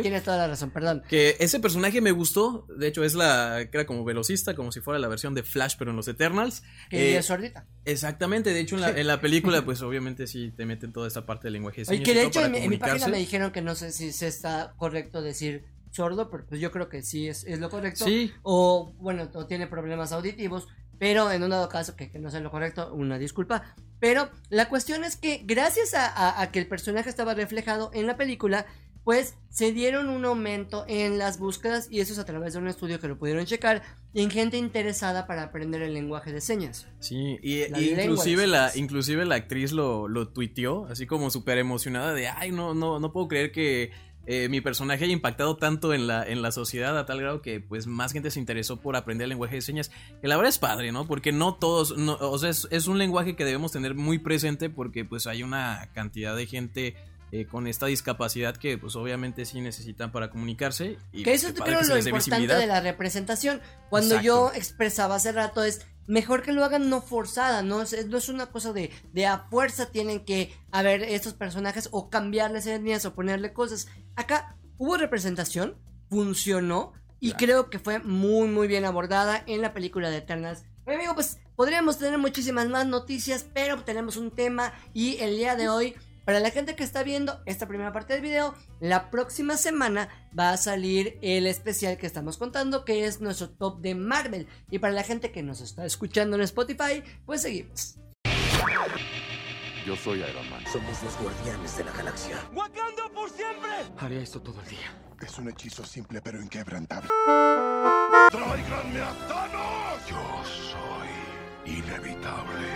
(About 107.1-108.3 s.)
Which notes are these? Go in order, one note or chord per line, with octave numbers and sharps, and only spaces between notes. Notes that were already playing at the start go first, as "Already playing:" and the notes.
Already playing: A4
D4
B3
F4
F4 A#4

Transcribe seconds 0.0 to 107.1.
Tienes toda la razón, perdón. Que ese personaje me gustó. De hecho, es la que era como velocista, como si fuera la versión de Flash, pero en los Eternals. Que Eh, es sordita. exactamente. De hecho, en la, en la película, pues obviamente sí te meten toda esta parte del lenguaje señas que y de hecho en, mi- en mi página me dijeron que no sé si se está correcto decir sordo, pero pues yo creo que sí es, es lo correcto. Sí. O bueno, o tiene problemas auditivos, pero en un dado caso que, que no sea lo correcto, una disculpa. Pero la cuestión es que gracias a, a- a que el personaje estaba reflejado en la película, pues se dieron un aumento en las búsquedas y eso es a través de un estudio que lo pudieron checar en gente interesada para aprender el lenguaje de señas. Sí, y, La y lengua inclusive la, inclusive la actriz lo, lo tuiteó, así como súper emocionada de ay no, no, no puedo creer que eh, mi personaje haya impactado tanto en la, en la sociedad a tal grado que pues más gente se interesó por aprender el lenguaje de señas. Que la verdad es padre, ¿no? Porque no todos, no, o sea, es, es un lenguaje que debemos tener muy presente porque pues hay una cantidad de gente eh, con esta discapacidad que pues obviamente sí necesitan para comunicarse. Y Que eso padre creo que lo importante de la representación. Cuando Exacto. yo expresaba hace rato es mejor que lo hagan no forzada, no es, no es una cosa de, de a fuerza tienen que haber estos personajes o cambiarles etnias o ponerle cosas. Acá hubo representación, funcionó y Claro. creo que fue muy muy bien abordada en la película de Eternals. Oye, amigo, pues podríamos tener muchísimas más noticias, pero tenemos un tema y el día de hoy para la gente que está viendo esta primera parte del video, la próxima semana va a salir el especial que estamos contando, que es nuestro top de Marvel. Y para la gente que nos está escuchando en Spotify, pues seguimos. Yo soy Iron Man. Somos los guardianes de la galaxia. ¡Wakanda por siempre! Haré esto todo el día. Es un hechizo simple pero inquebrantable.